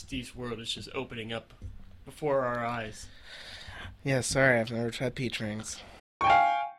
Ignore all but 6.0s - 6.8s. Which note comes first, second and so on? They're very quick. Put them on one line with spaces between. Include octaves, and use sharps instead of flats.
C#6 G5 G#5 F5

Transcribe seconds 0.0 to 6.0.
Steve's world is just opening up before our eyes. Yeah, sorry, I've never tried peach rings.